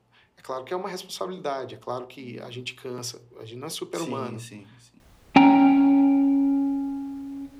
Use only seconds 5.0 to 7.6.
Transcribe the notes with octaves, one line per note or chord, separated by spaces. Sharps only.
C#4 G5 A#5